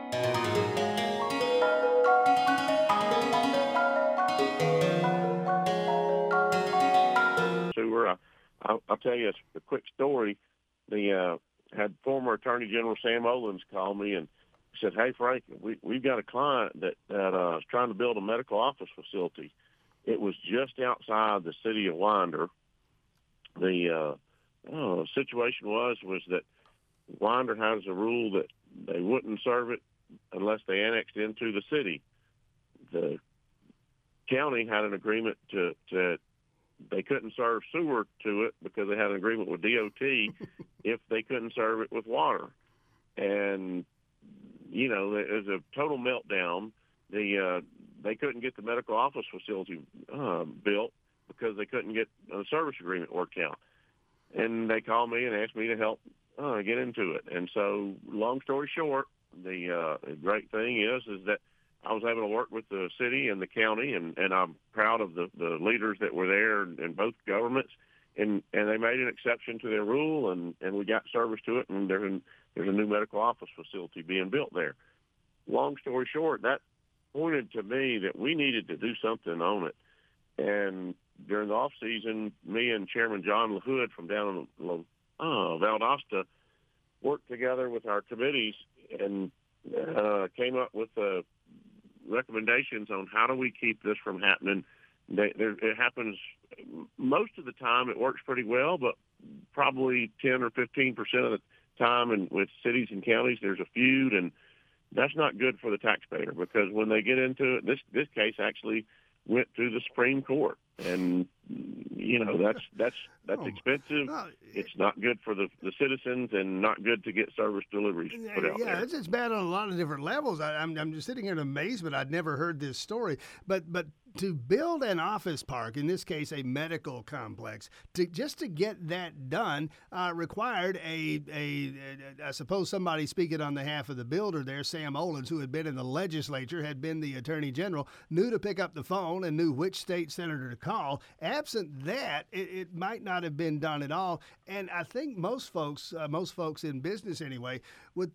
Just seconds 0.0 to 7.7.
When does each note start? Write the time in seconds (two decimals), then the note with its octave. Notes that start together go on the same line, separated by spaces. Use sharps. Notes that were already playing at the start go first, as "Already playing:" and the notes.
Already playing: B3 C#4 D#4
0.12 B2 D#5
0.23 A#2
0.34 A#2 A#5 D#6
0.44 G#2
0.55 F#3 G#4
0.76 G#3 C#5 F5
0.97 A#3 F5
1.19 A#5 C#6
1.30 C#4
1.40 D#4 B4
1.61 D#5 G#5 B5 F6
1.83 B4
2.04 F#5 C#6 F6
2.26 C#4 F#5
2.37 D#4
2.47 C#4 C#6 F#6
2.58 C#4
2.68 C#4 D#5
2.89 G#3 G#5 B5 D#6
3.00 A#3
3.11 B3 A#4
3.21 C#4
3.32 B3 F5 B5
3.43 C#4
3.53 D#4 C#5
3.74 F5 B5 F6
3.96 D#5
4.17 F#5 C#6 F#6
4.28 D#4
4.38 C#4 G#4
4.60 D#3 B4 F5
4.81 F3 C#5
5.03 F#5 B5 F#6
5.24 A#4
5.45 C#5 F#5 C#6 F#6
5.66 G#3 C#5
5.88 F5 A#5
6.09 C#5
6.31 F#5 C#6 F6
6.52 F#3 C#5
6.67 D#4
6.73 F#5 C#6
6.80 C#4
6.94 B3 F#5
7.16 A#3 B5 F6
7.37 F3 A#4